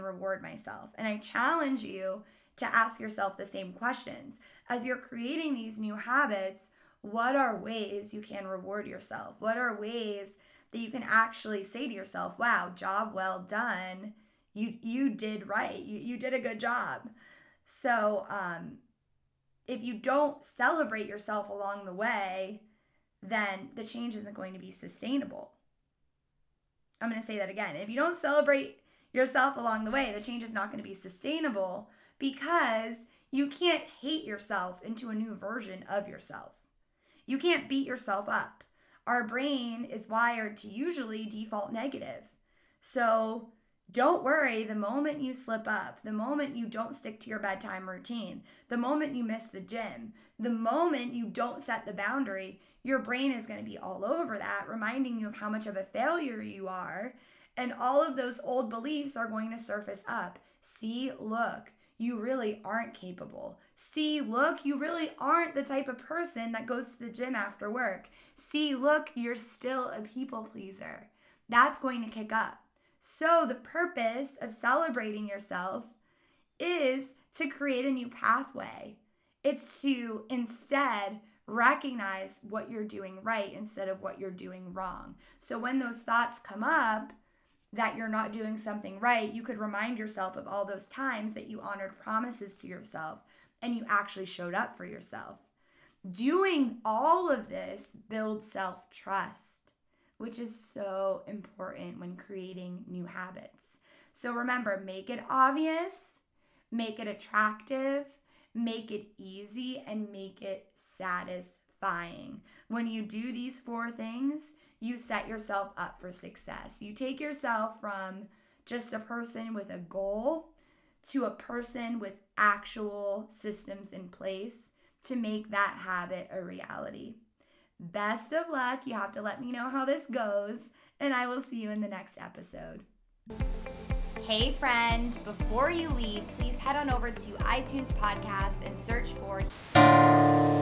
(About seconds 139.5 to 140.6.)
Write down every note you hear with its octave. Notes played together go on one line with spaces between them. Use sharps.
A2 D3 A#3 D#4 F4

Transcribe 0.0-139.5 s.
reward myself. And I challenge you to ask yourself the same questions. As you're creating these new habits, what are ways you can reward yourself? What are ways that you can actually say to yourself, wow, job well done. You you did right. You you did a good job. So um if you don't celebrate yourself along the way, then the change isn't going to be sustainable. I'm going to say that again. If you don't celebrate yourself along the way, the change is not going to be sustainable because you can't hate yourself into a new version of yourself. You can't beat yourself up. Our brain is wired to usually default negative. So don't worry the moment you slip up, the moment you don't stick to your bedtime routine, the moment you miss the gym, the moment you don't set the boundary, your brain is going to be all over that, reminding you of how much of a failure you are. And all of those old beliefs are going to surface up. See, look, you really aren't capable. See, look, you really aren't the type of person that goes to the gym after work. See, look, you're still a people pleaser. That's going to kick up. So, the purpose of celebrating yourself is to create a new pathway. It's to instead recognize what you're doing right instead of what you're doing wrong. So, when those thoughts come up, that you're not doing something right, you could remind yourself of all those times that you honored promises to yourself and you actually showed up for yourself. Doing all of this builds self trust, which is so important when creating new habits. So remember, make it obvious, make it attractive, make it easy, and make it satisfying. When you do these four things, you set yourself up for success. You take yourself from just a person with a goal to a person with actual systems in place to make that habit a reality. Best of luck. You have to let me know how this goes, and I will see you in the next episode. Hey, friend, before you leave, please head on over to iTunes Podcast and search for